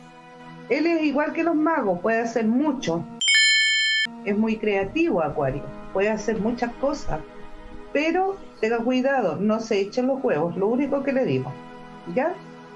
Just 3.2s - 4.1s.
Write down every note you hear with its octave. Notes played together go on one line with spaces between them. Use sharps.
G7
C#7
A6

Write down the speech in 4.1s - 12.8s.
es muy creativo acuario, puede hacer muchas cosas, pero tenga cuidado, no se echen los huevos, lo único que le digo. ¿Ya?